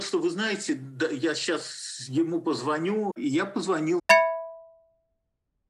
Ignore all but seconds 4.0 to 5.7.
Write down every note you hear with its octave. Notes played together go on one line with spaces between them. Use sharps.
E5 B5 G#6 C#7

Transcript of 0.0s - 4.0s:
что вы знаете, да, я сейчас ему позвоню. И я позвонил